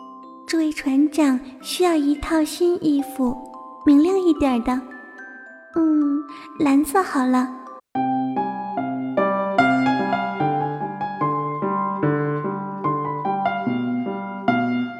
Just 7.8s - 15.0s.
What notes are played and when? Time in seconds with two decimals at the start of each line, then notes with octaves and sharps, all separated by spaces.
7.95 C3 G5
8.36 G3 G#5
8.77 C3 F5
9.17 G3 D5
9.58 C3 F5
9.86 G#5
9.99 G3
10.13 F5
10.40 D3 G5
10.61 G#5
10.80 G3 G#5
11.01 G#5
11.21 D3 C6
11.62 G3
12.03 D3
12.44 G3
12.84 D3 C6
13.05 B5
13.25 G3 G5
13.45 F5
13.66 B2
14.06 G3
14.48 B2 F5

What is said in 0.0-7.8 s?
这位船长需要一套新衣服，明亮一点的。嗯，蓝色好了，